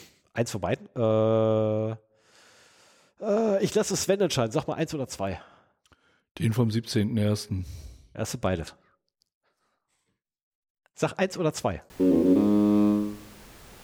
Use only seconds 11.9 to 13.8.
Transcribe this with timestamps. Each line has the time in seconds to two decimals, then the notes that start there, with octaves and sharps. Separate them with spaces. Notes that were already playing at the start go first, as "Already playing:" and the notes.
12.00 F#2
12.11 E2
12.23 F#2
12.35 G#2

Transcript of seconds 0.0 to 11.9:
Eins von beiden. Äh, äh, ich lasse Sven entscheiden. Sag mal eins oder zwei. Den vom 17.01. Erste beide. Sag eins oder zwei.